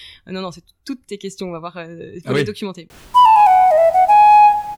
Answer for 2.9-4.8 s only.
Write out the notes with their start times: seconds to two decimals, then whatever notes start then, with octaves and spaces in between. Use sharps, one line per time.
3.15 B5
3.25 A5
3.36 G#5
3.47 F#5
3.71 D#5
3.78 E5
3.94 F#5
4.08 G#5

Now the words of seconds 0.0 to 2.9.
Euh, non, non, c'est toutes tes questions. On va voir. Euh, il faut Ah les oui. documenter.